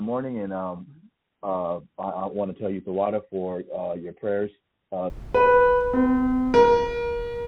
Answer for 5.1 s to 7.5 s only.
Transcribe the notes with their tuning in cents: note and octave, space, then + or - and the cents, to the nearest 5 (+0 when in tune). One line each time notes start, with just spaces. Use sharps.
B4 -5
C4 -40
A#4 +30